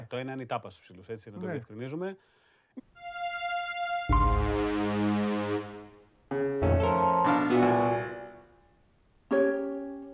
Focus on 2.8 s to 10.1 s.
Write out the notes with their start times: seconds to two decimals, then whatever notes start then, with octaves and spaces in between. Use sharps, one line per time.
2.95 F5
4.09 G#1 C#2 G#2 C6
6.31 C#3
6.62 F2 A#2 D#3 A3 C#4
6.80 F3 A4 A#4
7.24 B2 D4 F5
7.50 A#2 B3 F#4 E5
7.63 C2
9.31 C#4 G4 C#5